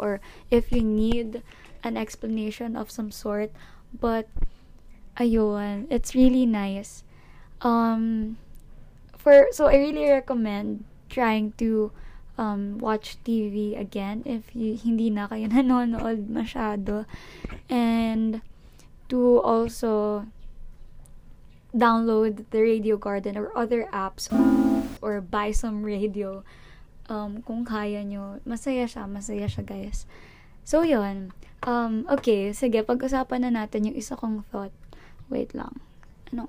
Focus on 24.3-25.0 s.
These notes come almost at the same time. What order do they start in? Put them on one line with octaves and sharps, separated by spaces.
A3 C4 C#4 E4